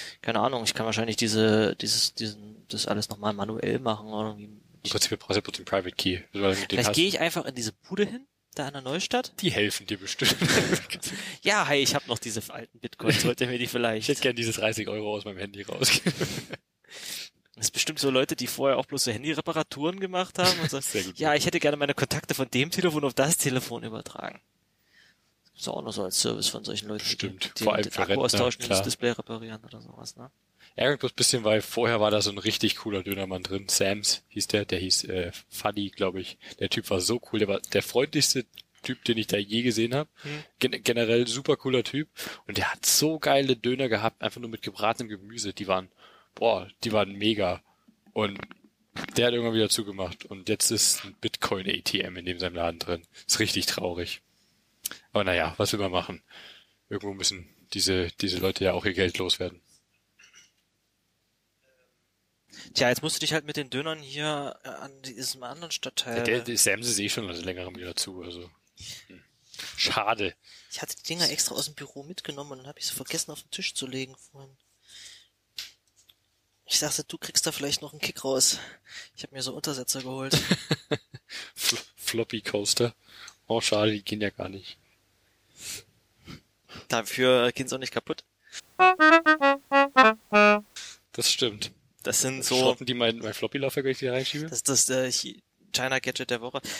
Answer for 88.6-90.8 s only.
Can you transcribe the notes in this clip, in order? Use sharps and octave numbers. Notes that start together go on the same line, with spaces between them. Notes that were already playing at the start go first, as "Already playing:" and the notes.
F#4
D#4
E4
D#4
C#4
C#4
C4
A3
G#3